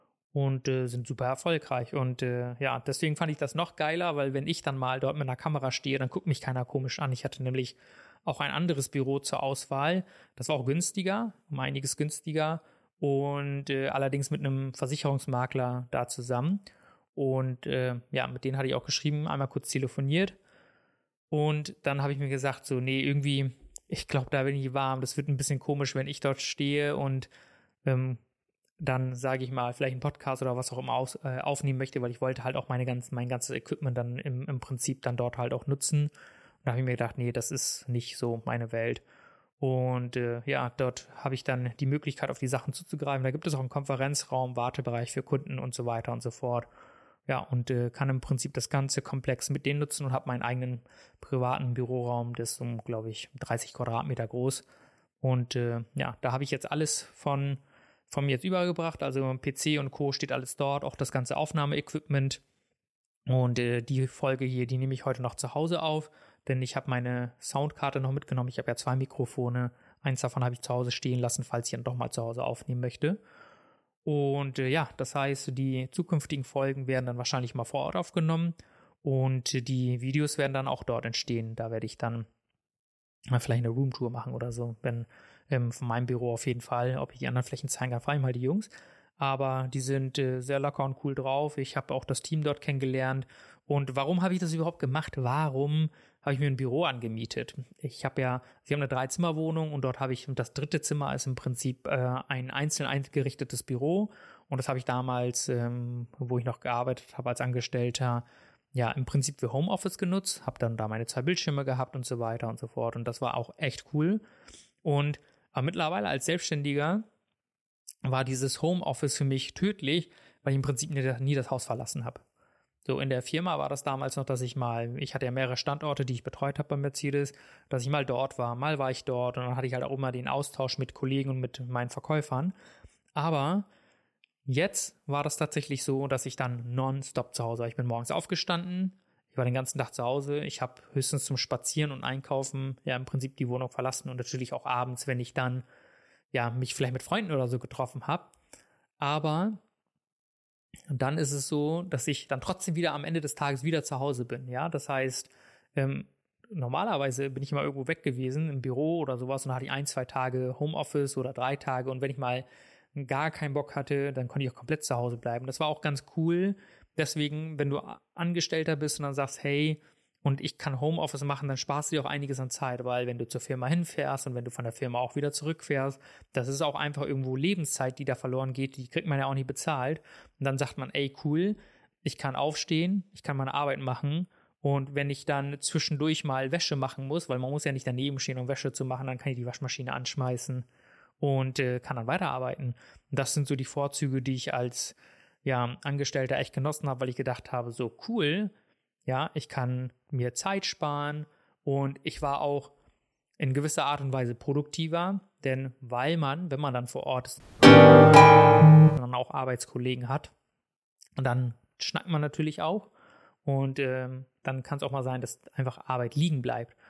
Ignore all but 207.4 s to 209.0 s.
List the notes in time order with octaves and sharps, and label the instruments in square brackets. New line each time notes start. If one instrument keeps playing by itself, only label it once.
[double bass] A2 D#3 [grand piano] B3 [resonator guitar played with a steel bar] C#4 D4 G4
[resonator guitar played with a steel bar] D3 G5 [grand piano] G#5 B5
[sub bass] D#3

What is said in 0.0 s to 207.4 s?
und äh, sind super erfolgreich. Und äh, ja, deswegen fand ich das noch geiler, weil wenn ich dann mal dort mit einer Kamera stehe, dann guckt mich keiner komisch an. Ich hatte nämlich auch ein anderes Büro zur Auswahl. Das war auch günstiger, um einiges günstiger und äh, allerdings mit einem Versicherungsmakler da zusammen. Und äh, ja, mit denen hatte ich auch geschrieben, einmal kurz telefoniert. Und dann habe ich mir gesagt, so, nee, irgendwie, ich glaube, da bin ich warm. Das wird ein bisschen komisch, wenn ich dort stehe und ähm, dann sage ich mal, vielleicht einen Podcast oder was auch immer aus, äh, aufnehmen möchte, weil ich wollte halt auch meine ganz, mein ganzes Equipment dann im, im Prinzip dann dort halt auch nutzen. Und da habe ich mir gedacht, nee, das ist nicht so meine Welt. Und äh, ja, dort habe ich dann die Möglichkeit, auf die Sachen zuzugreifen. Da gibt es auch einen Konferenzraum, Wartebereich für Kunden und so weiter und so fort. Ja, und äh, kann im Prinzip das ganze Komplex mit denen nutzen und habe meinen eigenen privaten Büroraum, das ist um, glaube ich, 30 Quadratmeter groß. Und äh, ja, da habe ich jetzt alles von, von mir jetzt übergebracht. Also PC und Co. steht alles dort, auch das ganze Aufnahmeequipment. Und äh, die Folge hier, die nehme ich heute noch zu Hause auf denn ich habe meine Soundkarte noch mitgenommen. Ich habe ja zwei Mikrofone. Eins davon habe ich zu Hause stehen lassen, falls ich dann doch mal zu Hause aufnehmen möchte. Und äh, ja, das heißt, die zukünftigen Folgen werden dann wahrscheinlich mal vor Ort aufgenommen und die Videos werden dann auch dort entstehen. Da werde ich dann mal vielleicht eine Roomtour machen oder so. Wenn ähm, von meinem Büro auf jeden Fall, ob ich die anderen Flächen zeigen kann, frage ich mal die Jungs. Aber die sind äh, sehr locker und cool drauf. Ich habe auch das Team dort kennengelernt. Und warum habe ich das überhaupt gemacht? Warum habe ich mir ein Büro angemietet? Ich habe ja, sie haben eine Dreizimmerwohnung und dort habe ich, das dritte Zimmer ist im Prinzip äh, ein einzeln eingerichtetes Büro. Und das habe ich damals, ähm, wo ich noch gearbeitet habe als Angestellter, ja, im Prinzip für Homeoffice genutzt, habe dann da meine zwei Bildschirme gehabt und so weiter und so fort. Und das war auch echt cool. Und aber mittlerweile als Selbstständiger war dieses Homeoffice für mich tödlich, weil ich im Prinzip nie, das Haus verlassen habe. So in der Firma war das damals noch, dass ich mal, ich hatte ja mehrere Standorte, die ich betreut habe bei Mercedes, dass ich mal dort war, mal war ich dort und dann hatte ich halt auch immer den Austausch mit Kollegen und mit meinen Verkäufern. Aber jetzt war das tatsächlich so, dass ich dann nonstop zu Hause war. Ich bin morgens aufgestanden, ich war den ganzen Tag zu Hause, ich habe höchstens zum Spazieren und Einkaufen ja im Prinzip die Wohnung verlassen und natürlich auch abends, wenn ich dann ja, mich vielleicht mit Freunden oder so getroffen habe. Aber dann ist es so, dass ich dann trotzdem wieder am Ende des Tages wieder zu Hause bin. Ja, das heißt, ähm, normalerweise bin ich immer irgendwo weg gewesen im Büro oder sowas und hatte ich ein, zwei Tage Homeoffice oder drei Tage und wenn ich mal gar keinen Bock hatte, dann konnte ich auch komplett zu Hause bleiben. Das war auch ganz cool. Deswegen, wenn du Angestellter bist und dann sagst, hey, und ich kann Homeoffice machen, dann sparst du dir auch einiges an Zeit, weil wenn du zur Firma hinfährst und wenn du von der Firma auch wieder zurückfährst, das ist auch einfach irgendwo Lebenszeit, die da verloren geht, die kriegt man ja auch nicht bezahlt. Und dann sagt man, ey, cool, ich kann aufstehen, ich kann meine Arbeit machen und wenn ich dann zwischendurch mal Wäsche machen muss, weil man muss ja nicht daneben stehen, um Wäsche zu machen, dann kann ich die Waschmaschine anschmeißen und äh, kann dann weiterarbeiten. Und das sind so die Vorzüge, die ich als ja, Angestellter echt genossen habe, weil ich gedacht habe, so cool, ja, ich kann mir Zeit sparen und ich war auch in gewisser Art und Weise produktiver, denn weil man, wenn man dann vor Ort ist